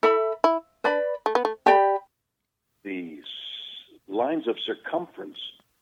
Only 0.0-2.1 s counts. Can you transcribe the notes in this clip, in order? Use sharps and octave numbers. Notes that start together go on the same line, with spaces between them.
E4 A4 E5 B5
E4
D4 B4 D5 B5
A3
B3
A3
A3 G4 D5 G5 B5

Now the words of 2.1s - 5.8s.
the lines of circumference.